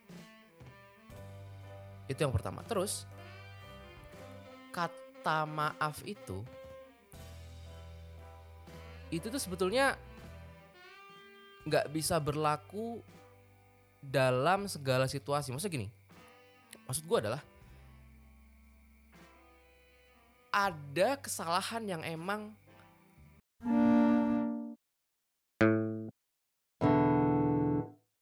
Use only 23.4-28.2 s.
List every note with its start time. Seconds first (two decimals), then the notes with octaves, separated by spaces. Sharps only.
23.65 A#3 D4
25.61 A2
26.81 E2 B2 D3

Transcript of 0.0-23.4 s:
Itu yang pertama. Terus kata maaf itu itu tuh sebetulnya nggak bisa berlaku dalam segala situasi. Maksudnya gini, maksud gue adalah ada kesalahan yang emang